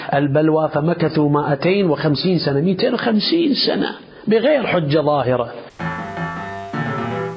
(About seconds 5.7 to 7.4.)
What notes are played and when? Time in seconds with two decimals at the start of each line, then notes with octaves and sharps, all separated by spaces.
5.79 F2 A2
5.98 G2
6.17 F2
6.36 G2
6.73 A#2 D3
6.86 A2 C3
6.98 G2 A#2
7.10 E3 G3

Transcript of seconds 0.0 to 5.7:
البلوى فمكثوا مائتين وخمسين سنة مئتين وخمسين سنة بغير حجة ظاهرة.